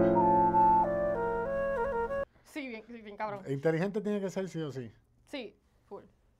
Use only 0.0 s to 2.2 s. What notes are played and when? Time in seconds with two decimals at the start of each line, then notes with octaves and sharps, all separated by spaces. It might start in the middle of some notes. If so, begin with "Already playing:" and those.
Already playing: A2 F3 C#4
0.15 A#5
0.21 A5
0.52 A5
0.84 D5
1.15 A#4
1.45 C#5
1.77 A#4
1.84 C#5
1.92 A#4
2.08 C#5